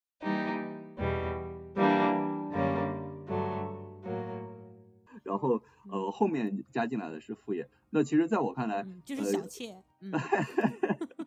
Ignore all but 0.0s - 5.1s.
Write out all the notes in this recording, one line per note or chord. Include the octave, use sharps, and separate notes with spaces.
E3 G3 A#3 D#4 G4
E2 B2 G3
E3 G3 A#3 D4
F#2 D3 G3 A#3 C#4
G2 D3 F#3 A3
A2 F#3 A#3